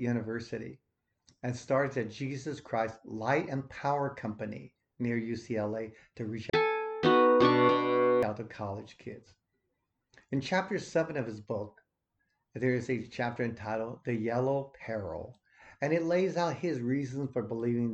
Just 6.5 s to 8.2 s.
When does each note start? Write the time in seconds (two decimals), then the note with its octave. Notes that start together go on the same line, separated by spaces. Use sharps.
6.53 A4 G#5
7.03 B3 D#4 F#4
7.40 B2 D4 D5 C#6
7.69 B2